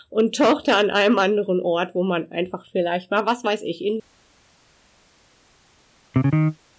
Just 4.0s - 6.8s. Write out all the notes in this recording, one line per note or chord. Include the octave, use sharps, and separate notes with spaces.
C3
C#3
D#3